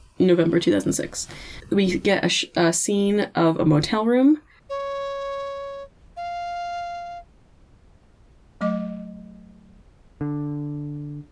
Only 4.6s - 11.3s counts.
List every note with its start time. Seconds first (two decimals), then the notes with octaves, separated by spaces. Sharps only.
4.70 C#5
6.17 F5
8.61 F#3 A3 D#5 D6
10.21 D3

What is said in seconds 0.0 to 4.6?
November 2006. We get a, sh- a scene of a motel room